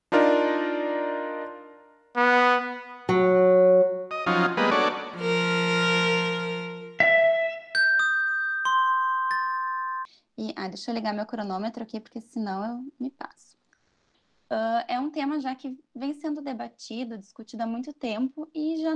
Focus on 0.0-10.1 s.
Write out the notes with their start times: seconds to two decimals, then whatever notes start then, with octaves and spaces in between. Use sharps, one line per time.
0.12 D4 D#4 F4 A#4 D5
2.16 B3
3.09 F#3
4.11 D#5
4.26 F3 F#3 C#4 D#4 F4
4.57 G3 G#3 A#3 B3 B4 D#5
4.71 D4 F#4 A4 C#5 D5
5.16 F3 A#4
7.00 E5
7.75 G6
7.99 D#6
8.65 C6
9.31 A6